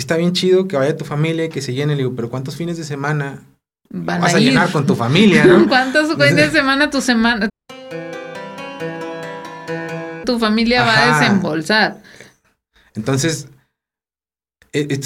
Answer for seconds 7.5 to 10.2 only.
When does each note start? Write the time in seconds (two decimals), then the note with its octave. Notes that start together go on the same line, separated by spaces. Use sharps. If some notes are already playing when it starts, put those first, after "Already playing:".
7.69 C4
7.91 E3
8.13 G4
8.35 G3
8.58 C#4
8.80 E3
9.01 E4
9.23 G3
9.45 F4
9.68 E3
9.89 E3